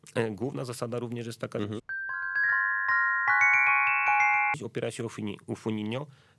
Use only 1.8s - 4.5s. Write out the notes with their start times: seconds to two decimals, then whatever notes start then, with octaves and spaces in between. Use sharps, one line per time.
1.89 G6
2.09 C6 G#6
2.14 F6
2.22 G6
2.35 G#6
2.44 A#6
2.48 C6 F6 A6
2.89 C6 F6 A#6
3.28 G#5 C#6 F#6 B6
3.41 C#7
3.54 D7
3.67 G#5 C#6 F#6 D#7
3.87 E7
4.06 G#5 C#6 F#6 D7
4.20 C7
4.34 D7